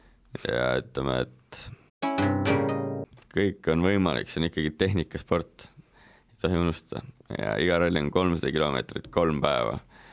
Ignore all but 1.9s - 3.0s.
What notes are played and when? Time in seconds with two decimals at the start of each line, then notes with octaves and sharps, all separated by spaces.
2.02 C#4 E4
2.18 G2 C3
2.45 A2 C#3 G3 A#3
2.69 D#5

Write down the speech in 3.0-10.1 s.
kõik on võimalik, see on ikkagi tehnikasport, ei tohi unustada ja iga ralli on kolmsada kilomeetrit, kolm päeva,